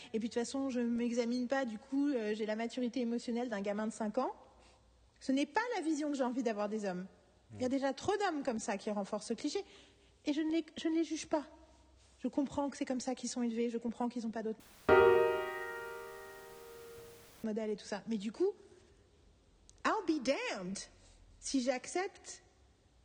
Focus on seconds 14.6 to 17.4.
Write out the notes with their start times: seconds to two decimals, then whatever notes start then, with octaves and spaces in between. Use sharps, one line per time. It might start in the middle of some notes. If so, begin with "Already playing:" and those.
14.89 F#4 G4 A#4 D#5